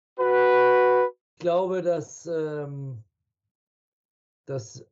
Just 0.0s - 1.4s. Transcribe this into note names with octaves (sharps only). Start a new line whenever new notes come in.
F#4 B4